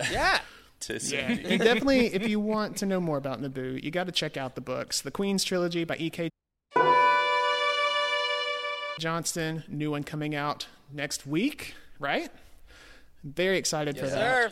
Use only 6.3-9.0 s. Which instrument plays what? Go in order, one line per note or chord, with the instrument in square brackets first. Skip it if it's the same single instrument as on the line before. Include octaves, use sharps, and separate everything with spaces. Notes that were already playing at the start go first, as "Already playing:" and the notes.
[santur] B4 [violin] D5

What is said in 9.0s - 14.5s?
Johnston, new one coming out next week, right? Very excited for that.